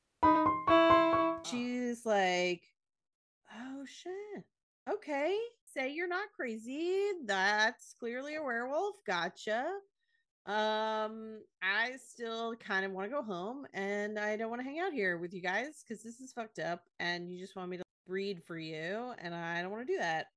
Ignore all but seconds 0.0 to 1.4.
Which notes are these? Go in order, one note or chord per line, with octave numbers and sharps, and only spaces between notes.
D#4 B5
C6
E4 C#6
C6
C#6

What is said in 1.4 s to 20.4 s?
she's like, oh shit. Okay. Say you're not crazy. That's clearly a werewolf. Gotcha. Um, I still kind of want to go home and I don't want to hang out here with you guys because this is fucked up and you just want me to breed for you and I don't want to do that